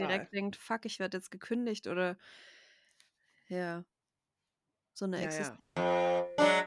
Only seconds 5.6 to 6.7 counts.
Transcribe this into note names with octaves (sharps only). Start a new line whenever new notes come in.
F2
F#3 G#3 D4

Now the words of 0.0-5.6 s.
direkt denkt: „Fuck, ich werde jetzt gekündigt“, oder ja. So 'ne Ja, ja.